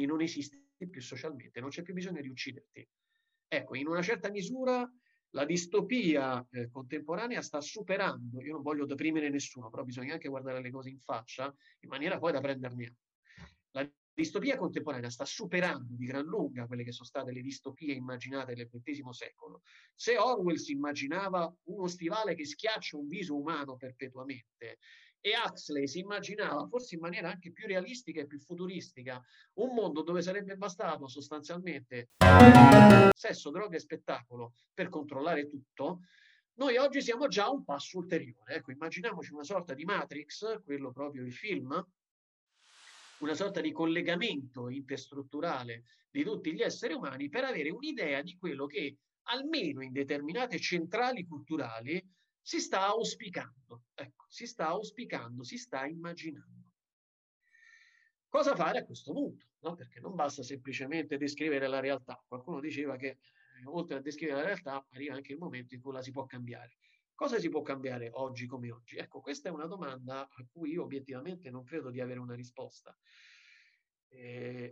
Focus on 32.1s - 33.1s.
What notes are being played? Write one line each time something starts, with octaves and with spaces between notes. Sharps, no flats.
F#2
B3
C#3
G#3
G3